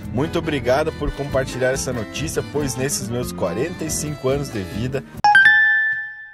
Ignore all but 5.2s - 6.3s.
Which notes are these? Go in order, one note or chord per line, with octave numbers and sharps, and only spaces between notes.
G#5
G6
A6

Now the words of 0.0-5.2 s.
Muito obrigado por compartilhar essa notícia, pois nesses meus 45 anos de vida,